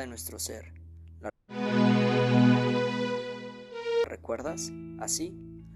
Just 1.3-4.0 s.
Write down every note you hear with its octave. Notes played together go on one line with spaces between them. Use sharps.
B2 G#3 B3 B4
A#4